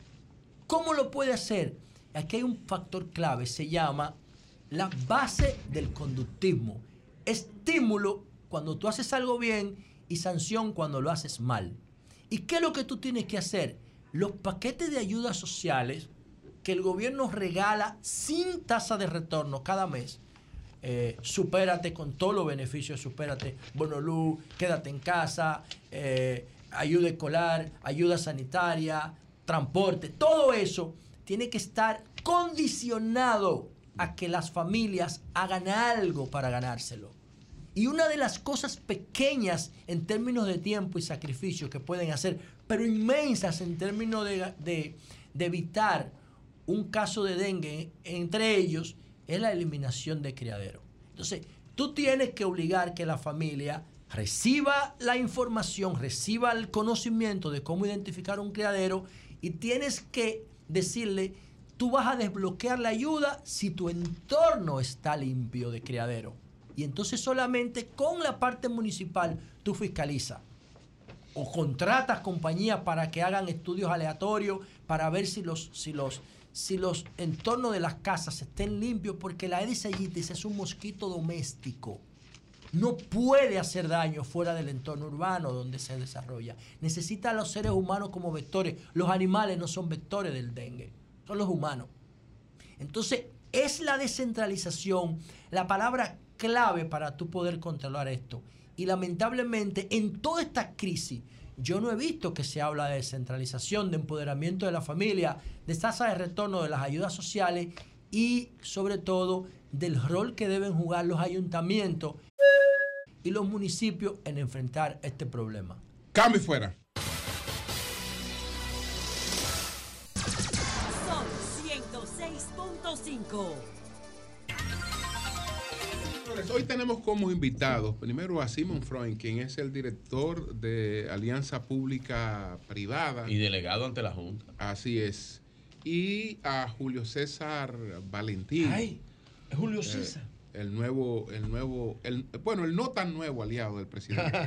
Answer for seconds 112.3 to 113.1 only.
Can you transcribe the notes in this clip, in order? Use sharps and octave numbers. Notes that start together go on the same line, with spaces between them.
C#5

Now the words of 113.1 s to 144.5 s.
y los municipios en enfrentar este problema. Cambio fuera. Son 106.5. Hoy tenemos como invitados primero a Simon Freund, quien es el director de Alianza Pública Privada. Y delegado ante la Junta. Así es. Y a Julio César Valentín. ¡Ay! Julio eh, César. el nuevo, el nuevo, el, bueno, el no tan nuevo aliado del presidente.